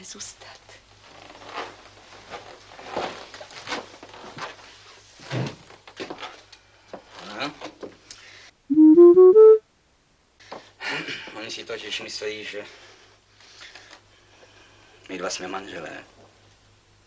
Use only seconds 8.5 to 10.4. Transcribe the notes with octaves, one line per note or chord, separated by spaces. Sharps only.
C#4
D#4
F4
F#4
A4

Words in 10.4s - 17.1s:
Oni si totiž myslí, že my dva jsme manželé.